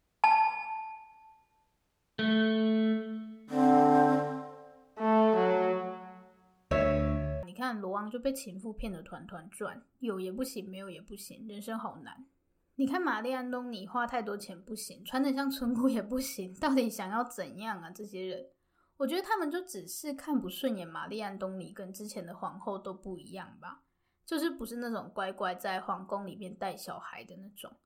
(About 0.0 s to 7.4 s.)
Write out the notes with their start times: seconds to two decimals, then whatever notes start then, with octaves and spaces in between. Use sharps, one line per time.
0.24 A5
2.19 A3
3.50 D3 C4
4.99 A3
5.36 F#3
6.71 D2 C#5 E5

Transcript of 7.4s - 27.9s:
你看罗昂就被情妇骗得团团转，有也不行，没有也不行，人生好难。你看玛丽安东尼花太多钱不行，穿得像村姑也不行，到底想要怎样啊？这些人。我觉得他们就只是看不顺眼，玛丽安东尼跟之前的皇后都不一样吧，就是不是那种乖乖在皇宫里面带小孩的那种。